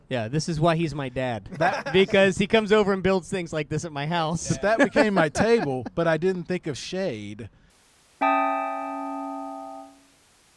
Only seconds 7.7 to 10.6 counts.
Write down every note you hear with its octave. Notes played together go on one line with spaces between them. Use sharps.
C#4 E5 G5 A5 D#6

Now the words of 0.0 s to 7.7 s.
Yeah, this is why he's my dad. because he comes over and builds things like this at my house. But that became my table, but I didn't think of shade.